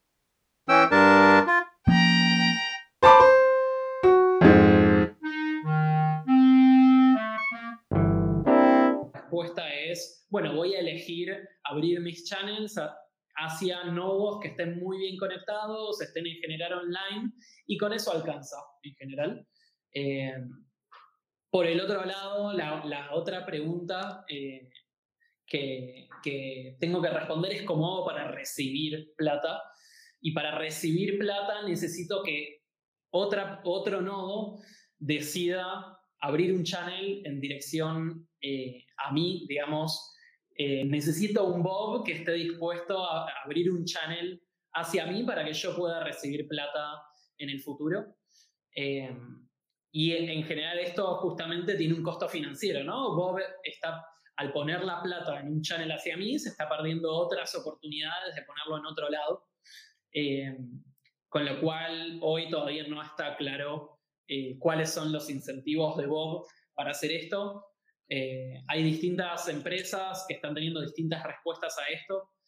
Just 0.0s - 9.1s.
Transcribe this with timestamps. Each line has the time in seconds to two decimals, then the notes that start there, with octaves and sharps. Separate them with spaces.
0.69 E3 C#4 G5 E6
0.91 G2 D4 A#4 A5
1.47 F4
1.87 F3 A#3 C#4 G5 A#5
3.03 C5 A5 B5 D6
3.20 C5
4.03 F#4
4.41 F2 G#2
5.23 D#4
5.65 D#3
6.28 C4
7.15 A3
7.37 C#6
7.52 A#3
7.91 G1 E3
8.46 A#3 C4 D4 E4 G4 A#5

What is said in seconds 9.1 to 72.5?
respuesta es, bueno, voy a elegir abrir mis channels hacia nodos que estén muy bien conectados, estén en general online y con eso alcanza en general. Eh, por el otro lado, la, otra pregunta que, que, tengo que responder es cómo hago para recibir plata. Y para recibir plata necesito que otra, otro nodo decida abrir un channel en dirección eh, a mí, digamos, eh, necesito un Bob que esté dispuesto a abrir un channel hacia mí para que yo pueda recibir plata en el futuro. Eh, y en general esto justamente tiene un costo financiero, ¿no? Bob está, al poner la plata en un channel hacia mí, se está perdiendo otras oportunidades de ponerlo en otro lado. Eh, con lo cual hoy todavía no está claro eh, cuáles son los incentivos de Bob para hacer esto. Eh, hay distintas empresas que están teniendo distintas respuestas a esto.